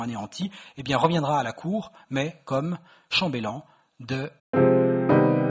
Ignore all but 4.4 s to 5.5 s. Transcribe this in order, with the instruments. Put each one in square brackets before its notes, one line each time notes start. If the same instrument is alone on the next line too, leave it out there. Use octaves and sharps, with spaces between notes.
[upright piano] C3 F3 G#3 C4
C3 D#3 G3 B3 D#4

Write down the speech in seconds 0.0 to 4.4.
anéantie, eh bien reviendra à la cour, mais comme chambellan de